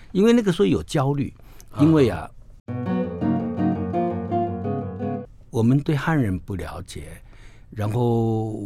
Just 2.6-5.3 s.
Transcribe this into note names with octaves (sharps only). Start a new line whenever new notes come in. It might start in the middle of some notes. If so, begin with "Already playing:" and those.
B2
F#3 B3
F2
C#3 F#3 A#3 D#4
F2
C#3 F#3 A#3 D#4
F#2
F3 A#3 F4
F#2
F3 A#3 F4
F#2
C#3 G#3 B3
F#2
C#3 G#3 B3